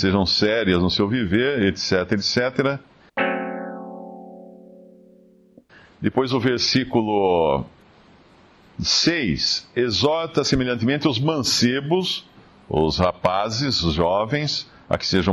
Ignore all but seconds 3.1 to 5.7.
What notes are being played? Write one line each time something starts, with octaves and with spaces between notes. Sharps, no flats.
F#3 A3 C4 C#4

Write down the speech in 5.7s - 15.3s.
Depois o versículo 6, exorta semelhantemente os mancebos, os rapazes, os jovens, a que sejam